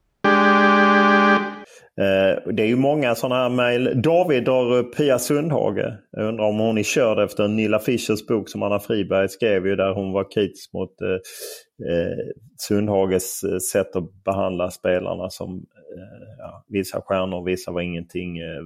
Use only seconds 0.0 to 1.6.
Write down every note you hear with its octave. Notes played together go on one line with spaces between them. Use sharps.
G#3 D4 G4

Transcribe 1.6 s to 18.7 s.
Eh, det är ju många sådana här mejl. David drar upp Pia Sundhage. Jag undrar om hon är körd efter Nilla Fischers bok som Anna Friberg skrev ju där hon var kritisk mot eh, eh Sundhages eh, sätt att behandla spelarna som eh, ja, vissa stjärnor, vissa var ingenting eh,